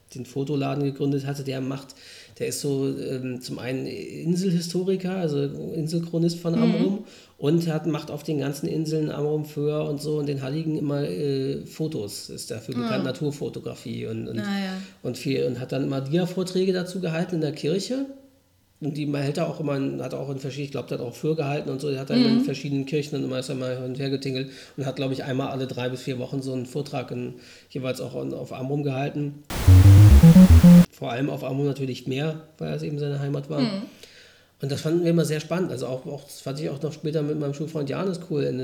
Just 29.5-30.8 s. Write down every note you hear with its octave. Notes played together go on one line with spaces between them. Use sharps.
F#2
G2
G#2
C#2
E3
F#3
E2
F3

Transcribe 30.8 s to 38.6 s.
Vor allem auf Amrum natürlich mehr, weil es eben seine Heimat war. Mhm. Und das fanden wir immer sehr spannend. Also auch, auch, das fand ich auch noch später mit meinem Schulfreund Janis cool Ende